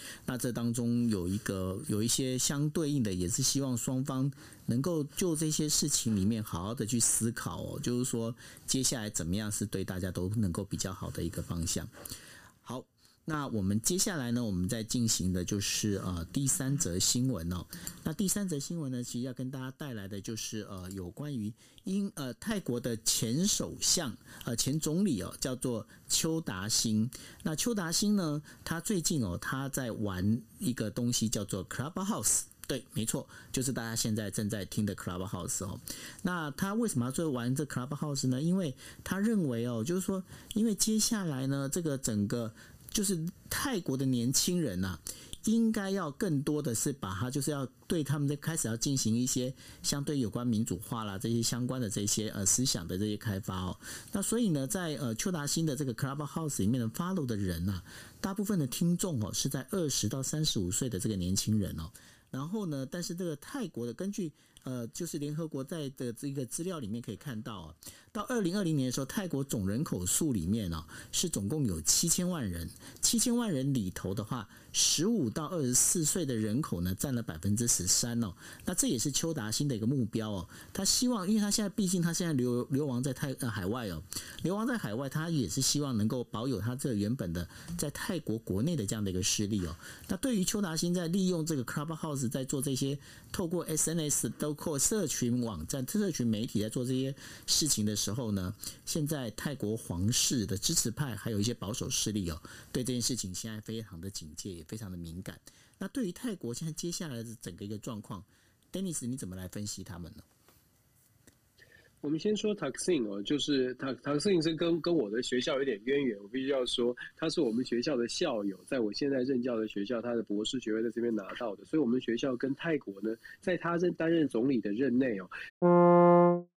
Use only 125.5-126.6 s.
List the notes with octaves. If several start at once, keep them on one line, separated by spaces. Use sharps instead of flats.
F3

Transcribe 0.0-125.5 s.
那这当中有一个有一些相对应的，也是希望双方能够就这些事情里面好好的去思考哦，就是说接下来怎么样是对大家都能够比较好的一个方向。那我们接下来呢，我们在进行的就是呃第三则新闻哦。那第三则新闻呢，其实要跟大家带来的就是呃有关于英呃泰国的前首相呃前总理哦，叫做邱达兴。那邱达兴呢，他最近哦他在玩一个东西叫做 Clubhouse。对，没错，就是大家现在正在听的 Clubhouse 哦。那他为什么要做玩这 Clubhouse 呢？因为他认为哦，就是说，因为接下来呢，这个整个。就是泰国的年轻人呐、啊，应该要更多的是把他，就是要对他们在开始要进行一些相对有关民主化啦这些相关的这些呃思想的这些开发哦。那所以呢，在呃邱达新的这个 Clubhouse 里面的 follow 的人呐、啊，大部分的听众哦是在二十到三十五岁的这个年轻人哦。然后呢，但是这个泰国的根据。呃，就是联合国在的这个资料里面可以看到啊，到二零二零年的时候，泰国总人口数里面呢是总共有七千万人，七千万人里头的话，十五到二十四岁的人口呢占了百分之十三哦。那这也是邱达新的一个目标哦。他希望，因为他现在毕竟他现在流流亡在泰呃海外哦，流亡在海外，他也是希望能够保有他这原本的在泰国国内的这样的一个势力哦。那对于邱达新在利用这个 Clubhouse 在做这些 透过 SNS 都或社群网站、社群媒体在做这些 事情的时候呢，现在泰国皇室的支持派还有一些保守势力哦，对这件事情现在非常的警戒，也非常的敏感。那对于泰国现在接下来的整个一个状况，Dennis 你怎么来分析他们呢？我们先说 Thaksin 哦，就是 Thaksin 是跟跟我的学校有点渊源，我必须要说他是我们学校的校友，在我现在任教的学校，他的博士学位在这边拿到的，所以我们学校跟泰国呢，在他任担任总理的任内哦，